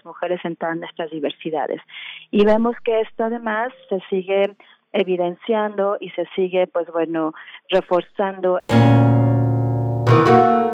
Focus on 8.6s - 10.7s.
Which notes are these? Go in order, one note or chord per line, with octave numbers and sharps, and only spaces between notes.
D2 A#2 C#4
B2 D#3 E3
A3 A#3 F#4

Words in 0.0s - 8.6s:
mujeres en todas nuestras diversidades. Y vemos que esto además se sigue evidenciando y se sigue, pues bueno, reforzando